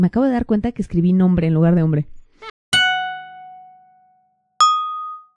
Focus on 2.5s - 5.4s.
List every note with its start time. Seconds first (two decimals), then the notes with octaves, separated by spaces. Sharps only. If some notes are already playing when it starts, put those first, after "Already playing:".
2.73 F#5
4.61 D#6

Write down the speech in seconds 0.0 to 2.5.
Me acabo de dar cuenta que escribí nombre en lugar de hombre.